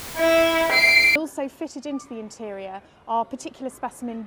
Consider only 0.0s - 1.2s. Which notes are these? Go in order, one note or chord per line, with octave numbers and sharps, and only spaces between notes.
E4
C7 D7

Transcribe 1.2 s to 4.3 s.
also fitted into the interior are particular specimen